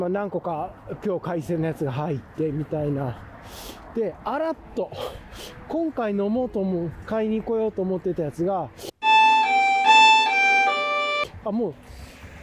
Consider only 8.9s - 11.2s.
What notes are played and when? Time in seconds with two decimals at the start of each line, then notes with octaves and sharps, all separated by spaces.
9.04 A5
9.45 G5
9.86 A5
10.28 G5
10.69 D5